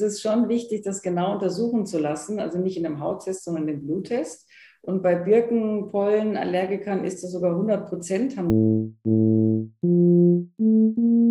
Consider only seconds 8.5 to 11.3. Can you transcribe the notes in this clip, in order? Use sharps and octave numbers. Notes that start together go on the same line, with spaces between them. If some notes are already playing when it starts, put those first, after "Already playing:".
Already playing: A2
A2
F3
A3
A#3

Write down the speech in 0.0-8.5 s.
es schon wichtig, das genau untersuchen zu lassen. Also nicht in einem Hauttest, sondern im Bluttest. Und bei Birkenpollenallergikern ist das sogar 100 Prozent, haben